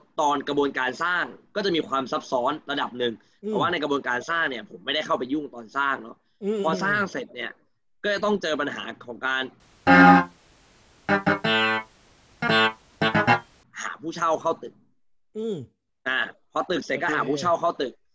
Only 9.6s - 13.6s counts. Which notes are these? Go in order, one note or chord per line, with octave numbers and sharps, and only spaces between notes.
F2 F3
G2 G3
G2 G3
A2 A3
A#3
A2 A3
A2 A3
G#2 G#3
A#2 A#3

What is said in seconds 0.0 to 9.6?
ตอนกระบวนการสร้างก็จะมีความซับซ้อนระดับหนึ่งอืมเพราะว่าในกระบวนการสร้างเนี่ย ผมไม่ได้เข้าไปยุ่งตอนสร้างเนาะมพอสร้างเสร็จเนี่ยก็จะต้องเจอปัญหาของการ